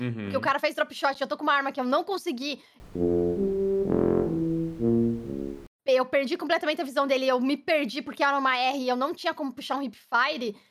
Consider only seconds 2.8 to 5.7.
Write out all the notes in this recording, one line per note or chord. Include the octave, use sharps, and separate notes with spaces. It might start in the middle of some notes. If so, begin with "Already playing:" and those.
F2
G3
F1
E3
A#2
C#2